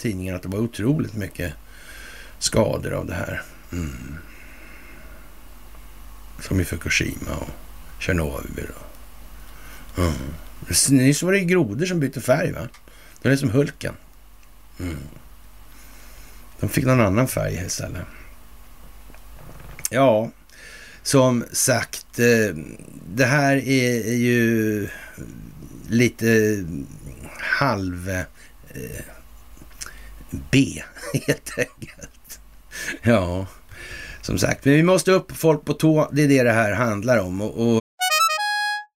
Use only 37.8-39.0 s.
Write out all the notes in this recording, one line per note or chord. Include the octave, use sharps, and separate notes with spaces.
F#5
D#5
E6
D#5
G#5